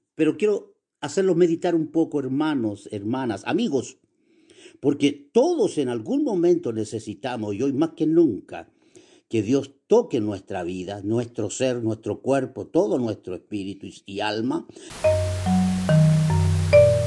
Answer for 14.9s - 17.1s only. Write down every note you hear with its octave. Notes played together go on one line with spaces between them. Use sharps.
F#2 D#5
F#3
D#3
F#2
A#2 D5